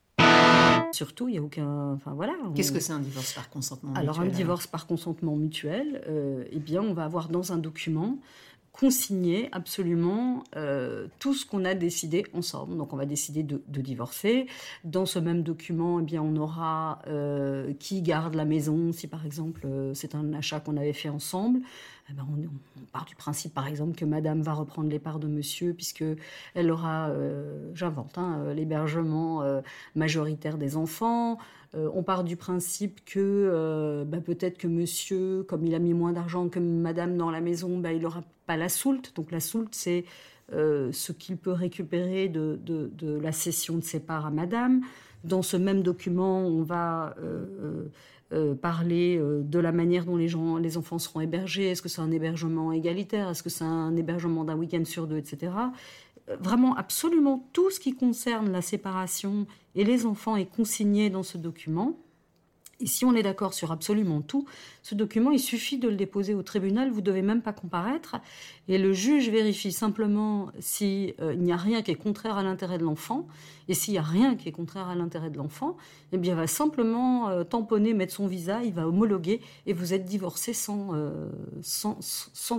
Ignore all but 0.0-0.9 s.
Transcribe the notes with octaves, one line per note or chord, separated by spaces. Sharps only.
B2 E3 F3 B3 D4 E4 A4 D#5